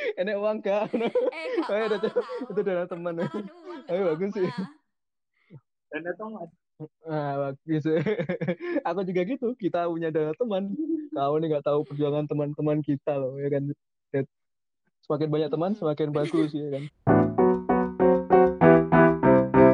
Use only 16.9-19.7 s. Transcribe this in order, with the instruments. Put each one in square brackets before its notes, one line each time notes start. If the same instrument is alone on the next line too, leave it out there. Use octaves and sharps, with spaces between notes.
[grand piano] A2 E3 B3 D4 F#4
F#3 B3 F#4
F#3 B3 F#4
F#3 C4 F#4
F#3 C4 F#4
E3 B3 E4 G4
E3 B3 E4 G4
C3 G3 C4 E4
C3 G3 C4 E4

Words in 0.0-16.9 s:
Enek uang gak? Eh, gak itu, itu dana teman. Ayo bagus sih. Dana teman. Nah, gitu. Aku juga gitu. Kita punya dana teman. Kau nih nggak tahu perjuangan teman-teman kita loh, ya kan? Semakin banyak teman, Mm-mm. semakin bagus, ya kan?